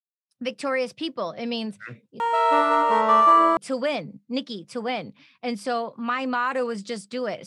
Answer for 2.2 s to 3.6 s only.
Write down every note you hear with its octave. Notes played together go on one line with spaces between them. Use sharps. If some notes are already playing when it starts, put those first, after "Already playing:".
Already playing: A#4
E5
D4
A#4
A3
D5
E4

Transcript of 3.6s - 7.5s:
to win, Nikki, to win. And so my motto was just do it.